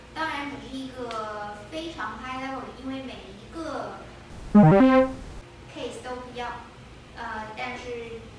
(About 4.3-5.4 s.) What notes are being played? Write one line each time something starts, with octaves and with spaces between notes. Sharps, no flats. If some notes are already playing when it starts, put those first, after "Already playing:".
G#3
D#3
G3
C4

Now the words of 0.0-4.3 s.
当然你是一个非常 high level，因为每一个